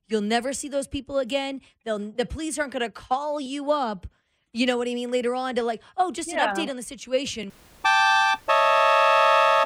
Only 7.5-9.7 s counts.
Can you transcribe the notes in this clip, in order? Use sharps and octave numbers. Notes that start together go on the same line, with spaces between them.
G5 A5 D6
C#5 D#5 E5 A5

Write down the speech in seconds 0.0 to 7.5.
You'll never see those people again. They'll the police aren't going to call you up. You know what I mean? Later on to like, oh, just Yeah. an update on the situation.